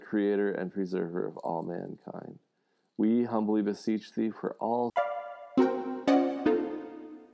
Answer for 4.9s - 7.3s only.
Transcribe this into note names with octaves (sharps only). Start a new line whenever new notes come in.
D5 F5 B5
C4 F#4 A#4 G5
C#4 F4 C5 D5 D#5 F#5
B3 D#4 F4 A4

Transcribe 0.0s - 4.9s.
creator and preserver of all mankind, we humbly beseech thee for all